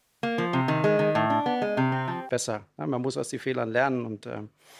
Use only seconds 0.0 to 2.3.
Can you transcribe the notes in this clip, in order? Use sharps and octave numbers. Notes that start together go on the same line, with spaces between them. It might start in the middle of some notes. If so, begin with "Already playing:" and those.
A#3
F3
C3
D#3
G#3
D#3
A2
D4
B3
G#3
C3
C4
F3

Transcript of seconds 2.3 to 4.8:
besser. Ja, man muss aus den Fehlern lernen und äh,